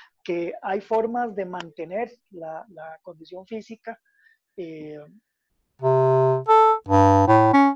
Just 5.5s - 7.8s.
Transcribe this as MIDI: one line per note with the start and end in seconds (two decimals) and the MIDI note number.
5.82 6.37 48
6.49 6.73 69
6.88 7.25 43
7.27 7.50 45
7.53 7.69 61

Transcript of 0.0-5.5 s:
que hay formas de mantener la, la condición física eh,